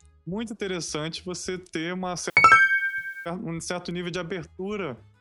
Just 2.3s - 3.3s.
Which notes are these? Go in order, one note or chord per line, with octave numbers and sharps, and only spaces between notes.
C#7
E6
G6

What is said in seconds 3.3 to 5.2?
um certo nível de abertura